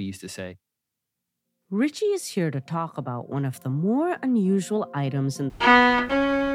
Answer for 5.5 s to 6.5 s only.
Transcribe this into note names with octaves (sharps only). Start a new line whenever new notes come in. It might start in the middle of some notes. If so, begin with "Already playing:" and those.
B3
C#4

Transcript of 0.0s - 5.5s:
used to say. Richie is here to talk about one of the more unusual items in